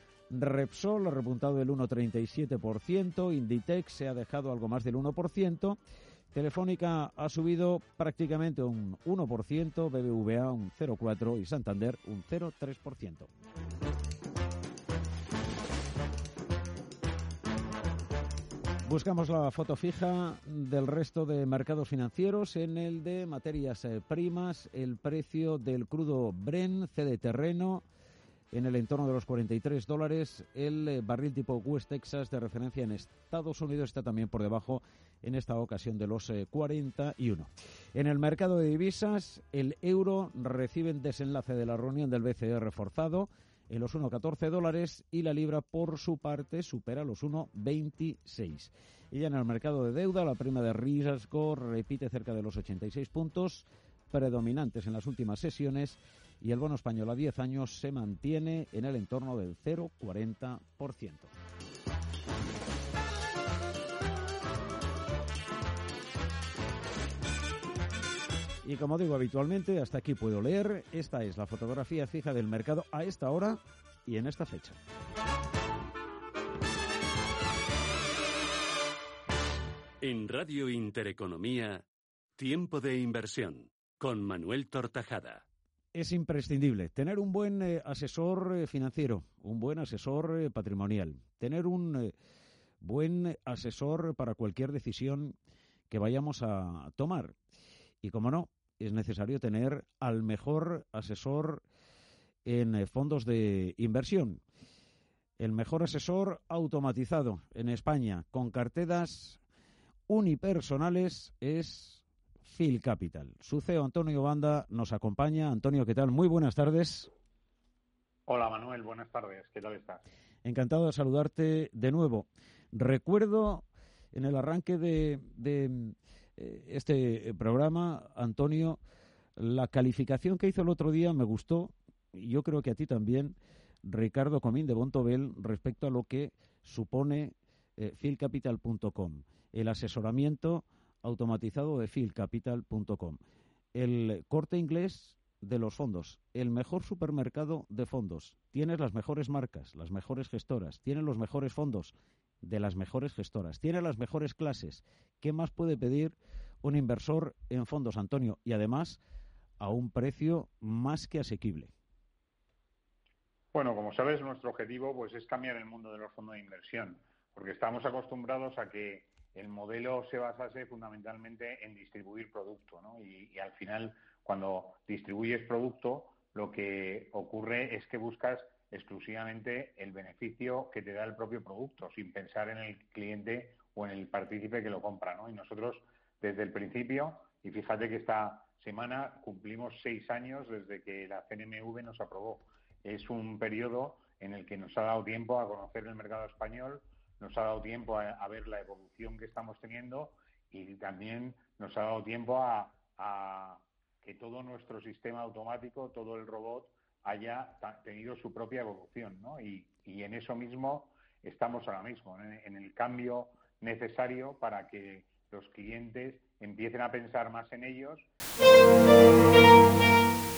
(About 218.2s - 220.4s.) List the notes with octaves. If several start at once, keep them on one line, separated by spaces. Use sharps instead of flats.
G2 E3 A#3 C5
D5
A#4
A#4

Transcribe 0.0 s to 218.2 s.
Repsol ha repuntado del 1,37%, Inditex se ha dejado algo más del 1%, Telefónica ha subido prácticamente un 1%, BBVA un 0,4% y Santander un 0,3%. Buscamos la foto fija del resto de mercados financieros. En el de materias eh, primas, el precio del crudo Bren, C de terreno, en el entorno de los 43 dólares. El eh, barril tipo West Texas de referencia en Estados Unidos está también por debajo en esta ocasión de los 41. Eh, en el mercado de divisas, el euro recibe desenlace de la reunión del BCE reforzado en los 1,14 dólares y la libra por su parte supera los 1,26. Y ya en el mercado de deuda, la prima de riesgo repite cerca de los 86 puntos predominantes en las últimas sesiones y el bono español a 10 años se mantiene en el entorno del 0,40%. Y como digo habitualmente, hasta aquí puedo leer. Esta es la fotografía fija del mercado a esta hora y en esta fecha. En Radio Intereconomía, Tiempo de Inversión, con Manuel Tortajada. Es imprescindible tener un buen eh, asesor eh, financiero, un buen asesor eh, patrimonial, tener un buen asesor para cualquier decisión que vayamos a tomar. Y como no, es necesario tener al mejor asesor en eh, fondos de inversión. El mejor asesor automatizado en España con carteras unipersonales es Phil Capital. Su CEO Antonio Banda nos acompaña. Antonio, ¿qué tal? Muy buenas tardes. Hola Manuel, buenas tardes. ¿Qué tal estás? Encantado de saludarte de nuevo. Recuerdo en el arranque de, eh, este programa, Antonio, la calificación que hizo el otro día me gustó, y yo creo que a ti también, Ricardo Comín de Bontobel, respecto a lo que supone eh, el asesoramiento automatizado de philcapital.com, el corte inglés de los fondos, el mejor supermercado de fondos. Tienes las mejores marcas, las mejores gestoras, tienes los mejores fondos de las mejores gestoras, tiene las mejores clases. ¿Qué más puede pedir un inversor en fondos, Antonio? Y además a un precio más que asequible. Bueno, como sabes, nuestro objetivo pues es cambiar el mundo de los fondos de inversión, porque estamos acostumbrados a que el modelo se basase fundamentalmente en distribuir producto, ¿no? Y, y al final, cuando distribuyes producto, lo que ocurre es que buscas exclusivamente el beneficio que te da el propio producto, sin pensar en el cliente o en el partícipe que lo compra, ¿no? Y nosotros, desde el principio, y fíjate que esta semana cumplimos seis años desde que la CNMV nos aprobó. Es un periodo en el que nos ha dado tiempo a conocer el mercado español, nos ha dado tiempo a, ver la evolución que estamos teniendo y también nos ha dado tiempo a, a que todo nuestro sistema automático, todo el robot, haya tenido su propia evolución, ¿no? Y, en eso mismo estamos ahora mismo, en, el cambio necesario para que los clientes empiecen a pensar más en ellos